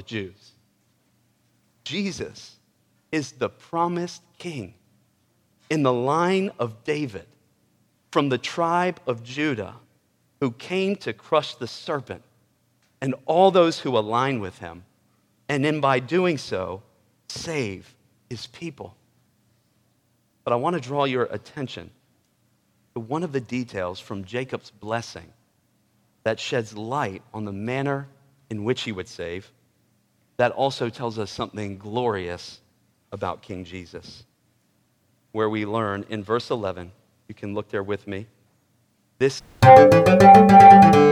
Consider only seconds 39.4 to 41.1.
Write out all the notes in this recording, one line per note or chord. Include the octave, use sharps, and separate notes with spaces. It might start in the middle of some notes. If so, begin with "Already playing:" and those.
C3
D3
E3
F#3
G3
A3
G3
G3
G3
E3
D3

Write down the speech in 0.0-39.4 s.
Jews. Jesus is the promised king in the line of David from the tribe of Judah who came to crush the serpent and all those who align with him, and in by doing so, save his people. But I want to draw your attention to one of the details from Jacob's blessing that sheds light on the manner in which he would save, that also tells us something glorious about King Jesus. Where we learn in verse 11, you can look there with me. This